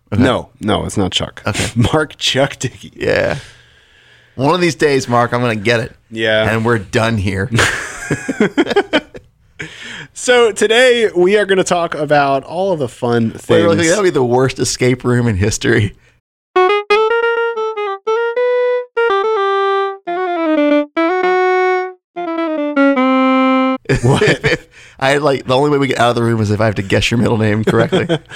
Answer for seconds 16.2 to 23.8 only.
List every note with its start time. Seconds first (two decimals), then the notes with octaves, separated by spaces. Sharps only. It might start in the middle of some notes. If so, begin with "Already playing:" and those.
16.56 F#4
16.69 G#4
16.90 G#4
16.96 A4
17.10 A#4
17.23 A#4
17.37 A#4
17.56 A4
17.77 G#4
17.87 G4
18.07 A4
18.17 A#4
18.37 B4
18.97 A#4
19.10 G4
19.24 A4
19.36 G4
20.07 F4
20.17 F#4
20.27 F4
20.37 E4
20.46 D#4
20.57 D4
20.71 D4
20.97 E4
21.10 F#4
21.23 F#4
22.17 F4
22.27 E4
22.38 E4
22.48 D#4
22.57 D4
22.77 C#4
22.97 C4